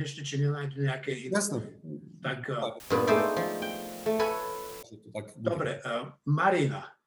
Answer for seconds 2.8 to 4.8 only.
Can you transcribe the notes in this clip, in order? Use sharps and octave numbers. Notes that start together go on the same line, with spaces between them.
G2 A#2 B3
G#3 A3 D#4 C5 D5 E5
F3
G5
A3
A4 B4 C#5 G#5 B5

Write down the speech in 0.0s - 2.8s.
ešte, či nenájdu nejaké iné. Jasne. Tak,